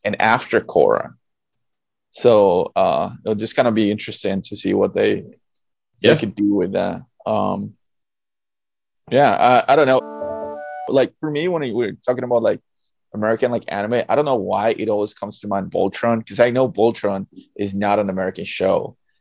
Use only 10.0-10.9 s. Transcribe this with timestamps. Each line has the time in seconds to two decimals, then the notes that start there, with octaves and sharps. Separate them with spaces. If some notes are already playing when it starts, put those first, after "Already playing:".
Already playing: A3 D4 A4
10.21 D5
10.28 E5
10.42 D5
10.56 F#5